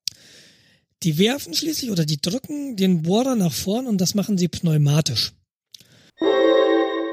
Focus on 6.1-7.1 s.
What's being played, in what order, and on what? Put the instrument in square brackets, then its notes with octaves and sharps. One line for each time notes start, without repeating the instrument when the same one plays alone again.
[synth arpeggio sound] E4 G4 A4 [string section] C5 C#5 A#6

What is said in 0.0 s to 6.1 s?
Die werfen schließlich oder die drücken den Bohrer nach vorn und das machen sie pneumatisch.